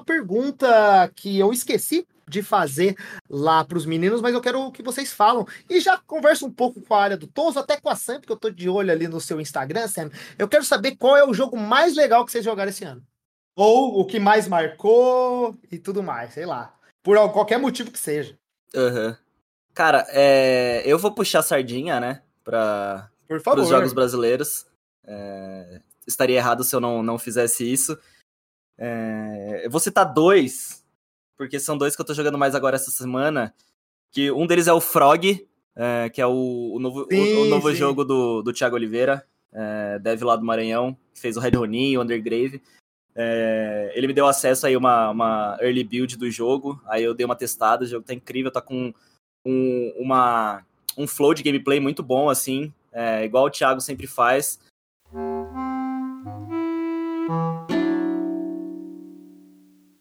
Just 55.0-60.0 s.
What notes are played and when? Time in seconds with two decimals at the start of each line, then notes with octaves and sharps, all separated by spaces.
55.08 D#2
55.49 C4
56.24 G#2
56.45 E4
57.29 E3
57.69 F#3 D4 E4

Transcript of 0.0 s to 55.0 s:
pergunta que eu esqueci de fazer lá para os meninos, mas eu quero que vocês falam. E já converso um pouco com a área do Toso, até com a Sam, porque eu tô de olho ali no seu Instagram, Sam. Eu quero saber qual é o jogo mais legal que vocês jogaram esse ano. Ou o que mais marcou e tudo mais, sei lá. Por qualquer motivo que seja. Aham. Uhum. Cara, é, eu vou puxar a sardinha, né? Para os jogos brasileiros. É, estaria errado se eu não, não fizesse isso. É, eu vou citar dois, porque são dois que eu tô jogando mais agora essa semana. Que um deles é o Frog, é, que é o, o novo, sim, o, o, novo jogo do, do Thiago Oliveira, é, dev lá do Maranhão, que fez o Red Ronin, o Undergrave. É, ele me deu acesso aí uma, uma early build do jogo, aí eu dei uma testada, o jogo tá incrível, tá com um, uma, um flow de gameplay muito bom, assim, é, igual o Thiago sempre faz.